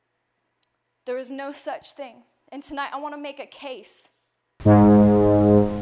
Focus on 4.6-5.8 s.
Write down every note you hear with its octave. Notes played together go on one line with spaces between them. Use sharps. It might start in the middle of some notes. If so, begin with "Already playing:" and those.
G#2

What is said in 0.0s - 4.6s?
There is no such thing. And tonight I want to make a case